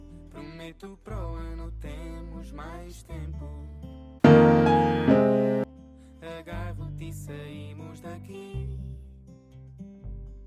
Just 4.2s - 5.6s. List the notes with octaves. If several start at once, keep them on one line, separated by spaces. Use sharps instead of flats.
F2 D#3 A#3 A#4
G#5
C3 G#3 C4